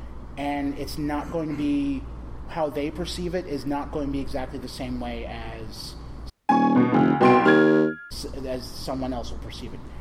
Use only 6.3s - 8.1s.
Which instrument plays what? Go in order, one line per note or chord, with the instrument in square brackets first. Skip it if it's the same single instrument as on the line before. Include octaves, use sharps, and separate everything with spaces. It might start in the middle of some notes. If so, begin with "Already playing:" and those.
[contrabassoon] D#1 [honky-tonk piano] G#5 C#6
[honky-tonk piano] B2
[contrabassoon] F1 [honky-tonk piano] D2 D3
[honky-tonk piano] C2 C6 D7 [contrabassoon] B2
[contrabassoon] D#2 [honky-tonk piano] F6 G#6